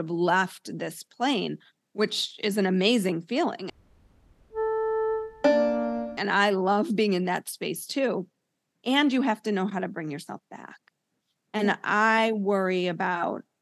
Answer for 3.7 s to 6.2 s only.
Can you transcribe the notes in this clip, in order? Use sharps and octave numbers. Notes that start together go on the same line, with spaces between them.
A4
A#3 D4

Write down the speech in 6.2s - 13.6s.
And I love being in that space too. And you have to know how to bring yourself back. And I worry about